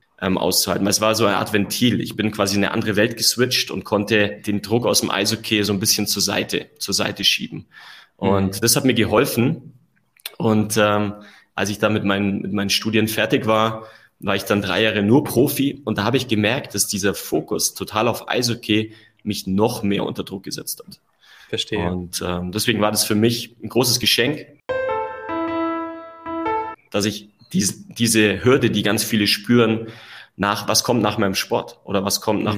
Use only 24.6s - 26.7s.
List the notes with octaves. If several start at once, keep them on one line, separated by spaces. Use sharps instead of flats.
C5
A4
E4
E4
E4
A4